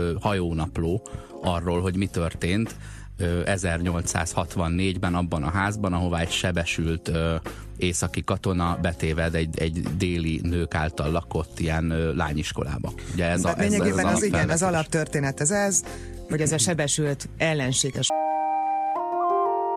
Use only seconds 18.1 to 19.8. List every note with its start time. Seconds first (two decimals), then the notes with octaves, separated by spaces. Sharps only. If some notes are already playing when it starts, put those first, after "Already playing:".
Already playing: D#4 G5
18.95 F4 C6
18.99 A#5
19.12 F4
19.20 D6
19.24 C6
19.30 G4
19.46 A4 A#5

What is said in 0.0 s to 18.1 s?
hajónapló arról, hogy mi történt, 1864-ben abban a házban, ahová egy sebesült északi katona betéved egy, egy déli nők által lakott ilyen lányiskolába. Ugye ez a, ez, lényegében ez az, igen, az alaptörténet ez ez, hogy ez a sebesült ellenséges